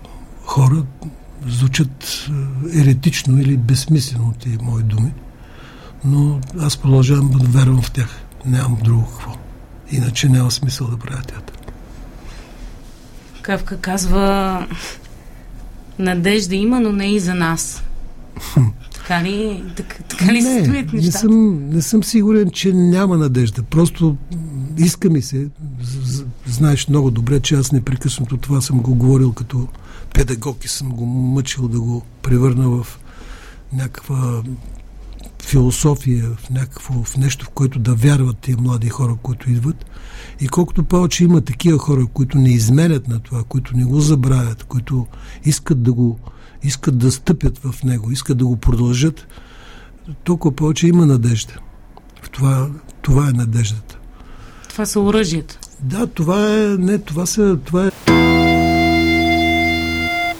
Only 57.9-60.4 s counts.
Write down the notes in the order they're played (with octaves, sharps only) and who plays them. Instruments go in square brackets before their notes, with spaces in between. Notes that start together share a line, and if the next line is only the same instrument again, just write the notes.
[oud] E2 [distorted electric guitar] F5